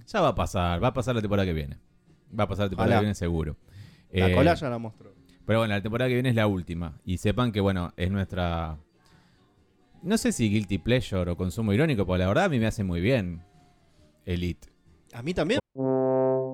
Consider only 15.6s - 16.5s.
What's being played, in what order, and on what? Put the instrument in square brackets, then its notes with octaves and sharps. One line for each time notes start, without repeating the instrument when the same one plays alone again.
[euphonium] C3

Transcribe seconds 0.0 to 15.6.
Ya va a pasar. Va a pasar la temporada que viene. Va a pasar la temporada Ojalá. que viene seguro. La Eh, cola ya la mostró. Pero bueno, la temporada que viene es la última. Y sepan que, bueno, es nuestra. No sé si guilty pleasure o consumo irónico, porque la verdad a mí me hace muy bien. Elite. A mí también.